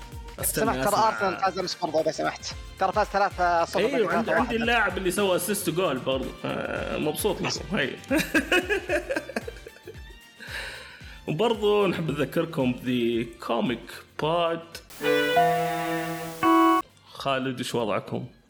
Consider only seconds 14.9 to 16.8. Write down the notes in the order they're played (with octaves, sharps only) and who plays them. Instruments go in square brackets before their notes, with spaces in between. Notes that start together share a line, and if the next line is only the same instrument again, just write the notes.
[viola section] D3 B4
[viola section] E3 [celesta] F5
[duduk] E4 [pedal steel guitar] F#4